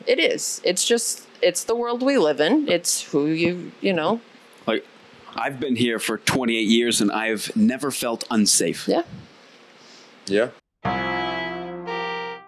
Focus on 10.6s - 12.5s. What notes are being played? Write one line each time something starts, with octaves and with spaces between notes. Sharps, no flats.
C2 F3 E4 E5 G#5
G4 A#4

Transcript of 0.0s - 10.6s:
It is. It's just it's the world we live in. It's who you you know. Like, I've been here for 28 years and I've never felt unsafe. Yeah, Yeah.